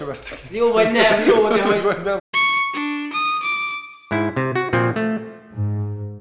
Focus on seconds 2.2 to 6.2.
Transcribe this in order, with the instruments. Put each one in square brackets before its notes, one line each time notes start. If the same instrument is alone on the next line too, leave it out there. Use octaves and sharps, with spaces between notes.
[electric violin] C#6
D4
D#6
D6
[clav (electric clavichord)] G#2 E4
C3
F#4
A#2 F3 C4
A3
[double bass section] G#2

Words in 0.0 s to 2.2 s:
sem vesztek jó vagy nem, jó, de Hát, hogy, vagy nem.